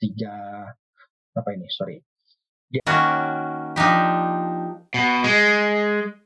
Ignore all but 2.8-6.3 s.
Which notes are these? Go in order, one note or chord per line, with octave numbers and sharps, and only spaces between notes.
D#3 A#3 C#4 F#4
F3 D4 D#4 G4
B2
G#3